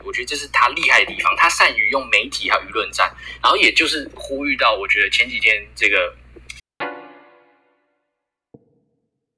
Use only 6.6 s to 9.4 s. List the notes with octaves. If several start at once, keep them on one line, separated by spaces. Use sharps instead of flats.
C#4 D4 F4 F#4 B4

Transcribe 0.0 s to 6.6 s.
我觉得这是他厉害的地方，他善于用媒体和舆论战，然后也就是呼吁到，我觉得前几天这个